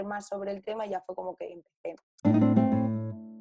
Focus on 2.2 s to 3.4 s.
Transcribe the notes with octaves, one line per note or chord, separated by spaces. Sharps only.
A2 D4
D#4
C4 D4
A3 C4
A2